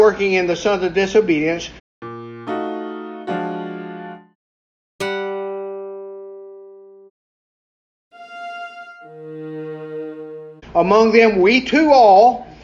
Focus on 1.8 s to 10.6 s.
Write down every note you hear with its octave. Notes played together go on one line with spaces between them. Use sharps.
A#2
A3 D#4 F4 F#4
F3 G#3 D4 F4 F#4
G3 F#5
F5
D#3